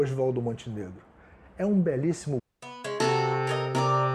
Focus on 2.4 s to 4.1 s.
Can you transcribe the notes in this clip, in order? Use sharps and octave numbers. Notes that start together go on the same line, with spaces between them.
B3
G#3 C#4
C3 F#3 A#3 F#4 A4
A#4 C#5 D#5
C3 A#4 C#5 D5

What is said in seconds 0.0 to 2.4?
Oswaldo Montenegro. É um belíssimo